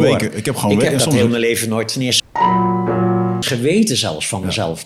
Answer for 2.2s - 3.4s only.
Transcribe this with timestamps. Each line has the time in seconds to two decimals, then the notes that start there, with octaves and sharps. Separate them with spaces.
2.35 A#5
2.40 A#2 F#3 B5
2.86 A#2 F#3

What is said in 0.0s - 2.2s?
weken- ik heb gewoon Ik weken- heb dat soms- heel mijn leven nooit niet eens